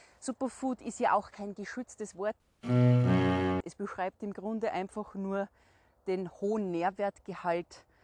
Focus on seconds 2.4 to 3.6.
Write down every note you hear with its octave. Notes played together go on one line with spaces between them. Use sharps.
B2
F#2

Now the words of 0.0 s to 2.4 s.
Superfood ist ja auch kein geschütztes Wort.